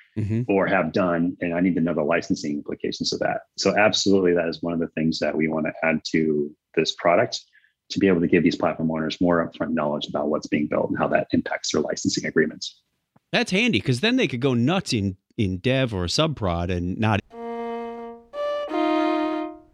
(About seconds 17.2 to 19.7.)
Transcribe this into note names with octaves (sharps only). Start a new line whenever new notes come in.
A#3
D5
D#4 F4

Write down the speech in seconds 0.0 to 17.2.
mm-hmm. or have done, and I need to know the licensing implications of that. So, absolutely, that is one of the things that we want to add to this product to be able to give these platform owners more upfront knowledge about what's being built and how that impacts their licensing agreements. That's handy because then they could go nuts in in dev or subprod and not